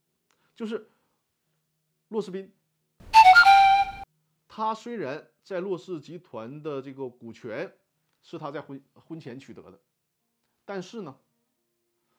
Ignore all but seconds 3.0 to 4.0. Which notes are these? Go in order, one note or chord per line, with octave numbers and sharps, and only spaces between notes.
A5
F#5
F6
G5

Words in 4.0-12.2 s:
他虽然在骆氏集团的这个股权是他在婚婚前取得的，但是呢，